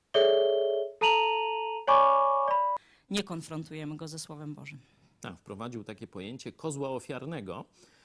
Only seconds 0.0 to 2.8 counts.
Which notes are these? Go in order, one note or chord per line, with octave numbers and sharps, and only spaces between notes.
G#4 A4 C#5 D5 E5 G7
A4 A5 A#5 D#7 F7 F#7
C#5 D5 G#5 B5 C#6 D6
D5 B5